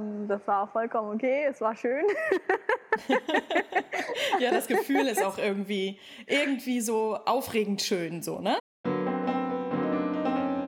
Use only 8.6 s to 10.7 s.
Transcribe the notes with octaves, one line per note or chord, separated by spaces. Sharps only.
D3 F#3 A#3 B3
C4
B3
C4
B3
D3 F#3 A#3 C4
D#4
D4
D#4
C4
C#4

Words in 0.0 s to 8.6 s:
ähm, das war auch vollkommen okay, es war schön. ja, das Gefühl ist auch irgendwie, irgendwie so aufregend schön, so, ne?